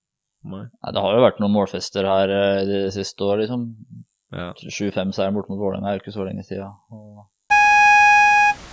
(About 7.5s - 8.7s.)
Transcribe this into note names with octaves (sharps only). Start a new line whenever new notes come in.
G#5